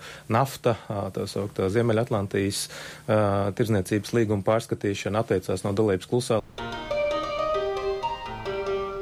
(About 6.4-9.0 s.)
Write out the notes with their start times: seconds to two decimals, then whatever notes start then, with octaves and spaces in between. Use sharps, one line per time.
6.58 A#2
6.72 D#4
6.91 D5
7.11 D#4
7.23 D5
7.39 D#5
7.54 G4
7.77 C5
8.03 A#5
8.26 A2
8.46 G3
8.66 G3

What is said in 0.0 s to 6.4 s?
nafta, tā sauc sauktā Ziemeļatlantijas uh, tirzniecības līguma pārskatīšana atteicās no dalības klusā